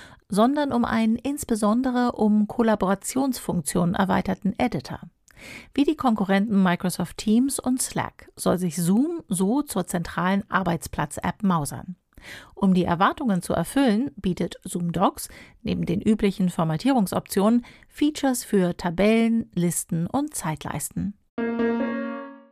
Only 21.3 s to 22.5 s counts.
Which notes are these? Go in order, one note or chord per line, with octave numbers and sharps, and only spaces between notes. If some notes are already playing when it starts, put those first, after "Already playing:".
A#3
A#3
C#4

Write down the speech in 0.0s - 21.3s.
sondern um einen insbesondere um Kollaborationsfunktionen erweiterten Editor. Wie die Konkurrenten Microsoft Teams und Slack soll sich Zoom so zur zentralen Arbeitsplatz-App mausern. Um die Erwartungen zu erfüllen, bietet Zoom Docs neben den üblichen Formatierungsoptionen Features für Tabellen, Listen und Zeitleisten.